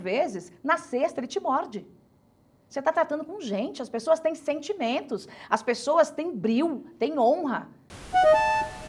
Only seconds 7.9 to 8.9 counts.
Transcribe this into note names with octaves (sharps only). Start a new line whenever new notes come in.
F#5
D#5
A5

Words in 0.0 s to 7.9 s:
vezes, na sexta ele te morde. Você está tratando com gente, as pessoas têm sentimentos, as pessoas têm bril, têm honra.